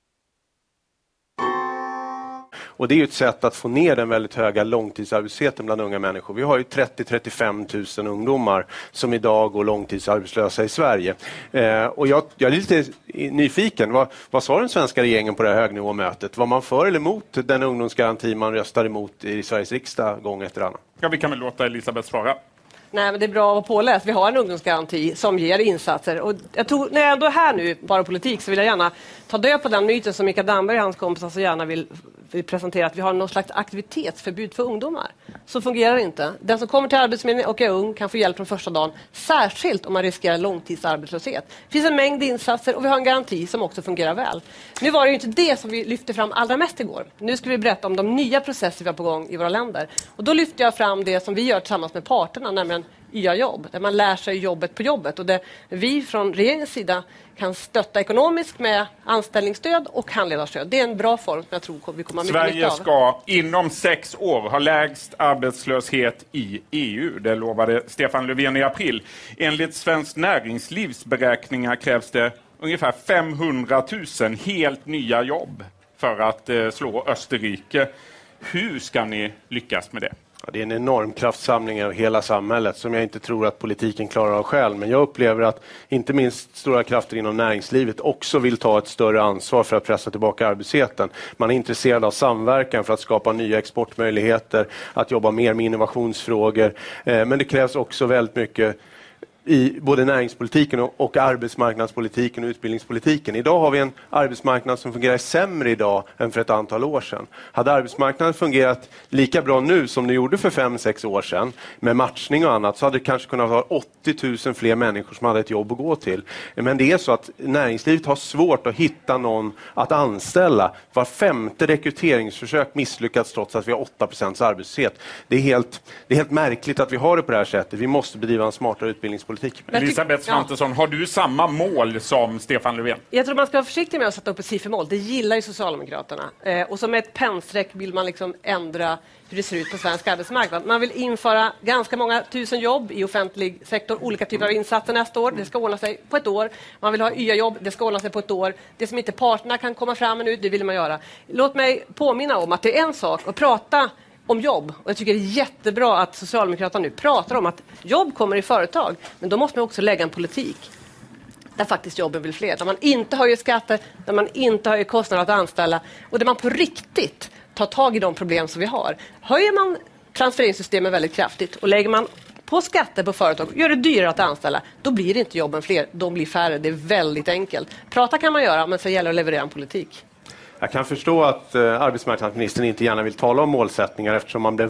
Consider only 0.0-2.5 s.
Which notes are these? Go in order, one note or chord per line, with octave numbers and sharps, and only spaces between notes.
B3 C4 F#4 A4 C5 A#5 C6 C#6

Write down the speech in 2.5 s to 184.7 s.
Och det är ju ett sätt att få ner den väldigt höga långtidsarbetslösheten bland unga människor. Vi har ju 30-35 000 ungdomar som idag går långtidsarbetslösa i Sverige. Eh, och jag, jag är lite nyfiken. Vad, vad sa den svenska regeringen på det här högnivåmötet? Var man för eller emot den ungdomsgaranti man röstade emot i Sveriges riksdag gång efter annan? Ja, vi kan väl låta Elisabeth svara. Nej, men det är bra att vara påläst. Vi har en ungdomsgaranti som ger insatser. Och jag tror, när jag ändå är här nu, bara politik, så vill jag gärna ta död på den myten som Mikael Damberg och hans kompisar så gärna vill, vill presentera, att vi har någon slags aktivitetsförbud för ungdomar. Så fungerar det inte. Den som kommer till Arbetsförmedlingen och är ung kan få hjälp från första dagen, särskilt om man riskerar långtidsarbetslöshet. Det finns en mängd insatser och vi har en garanti som också fungerar väl. Nu var det ju inte det som vi lyfte fram allra mest igår. Nu ska vi berätta om de nya processer vi har på gång i våra länder. Och då lyfter jag fram det som vi gör tillsammans med parterna, nämligen YA-jobb, där man lär sig jobbet på jobbet och där vi från regeringens sida kan stötta ekonomiskt med anställningsstöd och handledarstöd. Det är en bra form som jag tror vi kommer att ha mycket Sverige ska inom sex år ha lägst arbetslöshet i EU. Det lovade Stefan Löfven i april. Enligt Svenskt Näringslivs beräkningar krävs det ungefär 500 000 helt nya jobb för att eh, slå Österrike. Hur ska ni lyckas med det? Ja, det är en enorm kraftsamling av hela samhället som jag inte tror att politiken klarar av själv. Men jag upplever att inte minst stora krafter inom näringslivet också vill ta ett större ansvar för att pressa tillbaka arbetslösheten. Man är intresserad av samverkan för att skapa nya exportmöjligheter, att jobba mer med innovationsfrågor. Eh, men det krävs också väldigt mycket i både näringspolitiken och, och arbetsmarknadspolitiken och utbildningspolitiken. Idag har vi en arbetsmarknad som fungerar sämre idag än för ett antal år sedan. Hade arbetsmarknaden fungerat lika bra nu som det gjorde för fem sex år sedan med matchning och annat så hade det kanske kunnat vara 80 000 fler människor som hade ett jobb att gå till. Men det är så att näringslivet har svårt att hitta någon att anställa. Var femte rekryteringsförsök misslyckats trots att vi har 8 arbetslöshet. Det är, helt, det är helt märkligt att vi har det på det här sättet. Vi måste bedriva en smartare utbildningspolitik. Elisabeth Svantesson, har du samma mål som Stefan Löfven? Jag tror man ska vara försiktig med att sätta upp ett siffermål. Det gillar ju Socialdemokraterna. Eh, och som ett pennstreck vill man liksom ändra hur det ser ut på svensk arbetsmarknad. Man vill införa ganska många tusen jobb i offentlig sektor, olika typer av insatser nästa år. Det ska ordna sig på ett år. Man vill ha YA-jobb, det ska ordna sig på ett år. Det som inte parterna kan komma fram med nu, det vill man göra. Låt mig påminna om att det är en sak att prata om jobb. Och jag tycker det är jättebra att Socialdemokraterna nu pratar om att jobb kommer i företag. Men då måste man också lägga en politik där faktiskt jobben blir fler. Där man inte höjer skatter, där man inte höjer kostnader att anställa och där man på riktigt tar tag i de problem som vi har. Höjer man transfereringssystemen väldigt kraftigt och lägger man på skatter på företag gör det dyrare att anställa, då blir inte jobben fler, de blir färre. Det är väldigt enkelt. Prata kan man göra, men så gäller det att leverera en politik. Jag kan förstå att eh, arbetsmarknadsministern inte gärna vill tala om målsättningar eftersom man blev